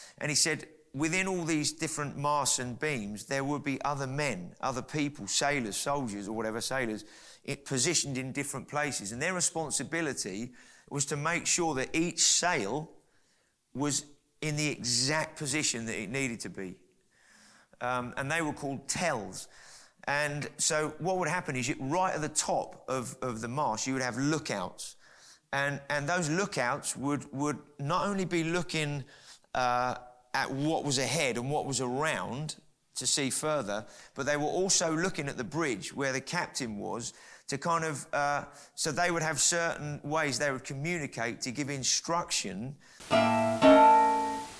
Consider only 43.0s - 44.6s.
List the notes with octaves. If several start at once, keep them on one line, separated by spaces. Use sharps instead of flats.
A2 A#3 E5 G5
A3 C#4 A#4 D#5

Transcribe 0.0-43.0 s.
And he said within all these different masts and beams, there would be other men, other people, sailors, soldiers, or whatever sailors, it, positioned in different places. And their responsibility was to make sure that each sail was in the exact position that it needed to be. Um, and they were called tells. And so what would happen is you, right at the top of, of the mast, you would have lookouts. And, and those lookouts would, would not only be looking uh, at what was ahead and what was around to see further, but they were also looking at the bridge where the captain was to kind of, uh, so they would have certain ways they would communicate to give instruction